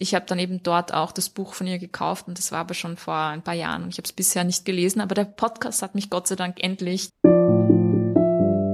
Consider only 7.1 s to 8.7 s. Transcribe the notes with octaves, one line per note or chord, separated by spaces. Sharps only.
F3 D5
A2
F3
F3
F3 E5
G2